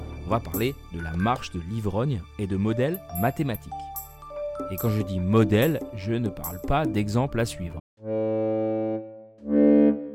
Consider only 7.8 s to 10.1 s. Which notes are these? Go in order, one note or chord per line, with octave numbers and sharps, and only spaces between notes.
A2
D2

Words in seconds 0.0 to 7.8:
On va parler de la marche de l'ivrogne et de modèles mathématiques. Et quand je dis modèle, je ne parle pas d'exemple à suivre.